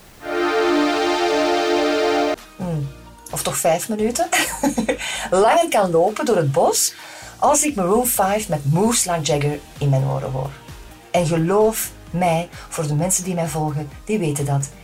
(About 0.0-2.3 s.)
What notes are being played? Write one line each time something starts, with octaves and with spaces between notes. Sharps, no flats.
D4 F4 A4 D#5 F5 G5